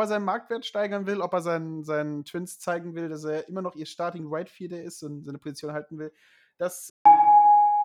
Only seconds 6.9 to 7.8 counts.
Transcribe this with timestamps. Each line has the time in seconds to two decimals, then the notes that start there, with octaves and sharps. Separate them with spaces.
7.05 G#5